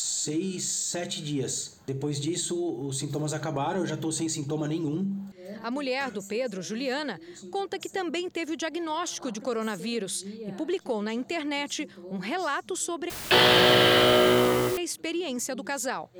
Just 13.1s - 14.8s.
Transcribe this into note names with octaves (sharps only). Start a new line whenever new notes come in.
F#4 A4 B4